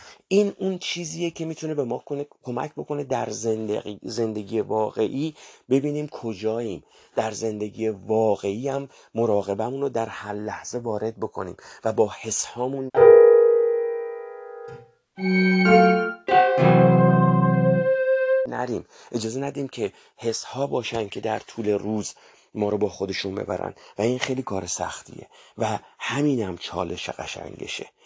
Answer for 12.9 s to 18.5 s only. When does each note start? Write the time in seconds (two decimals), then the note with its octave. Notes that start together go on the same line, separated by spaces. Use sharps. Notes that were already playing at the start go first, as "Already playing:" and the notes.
12.94 G#4 A#4 B4 E5 G5
15.19 F#3 G5 C#7
15.65 A3 F4 F6
16.28 G4 C5 F#5
16.58 C3 E3 F#3